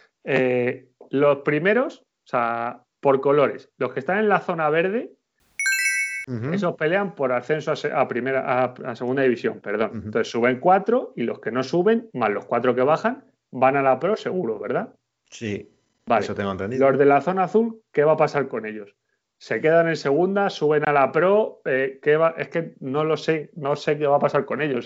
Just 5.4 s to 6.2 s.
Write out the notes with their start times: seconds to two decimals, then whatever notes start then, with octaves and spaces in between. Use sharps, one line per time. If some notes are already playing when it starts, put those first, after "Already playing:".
5.59 C#7
5.66 G6
5.72 E7
5.79 B6
5.85 C#7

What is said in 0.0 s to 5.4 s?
Eh, los primeros, o sea, por colores, los que están en la zona verde,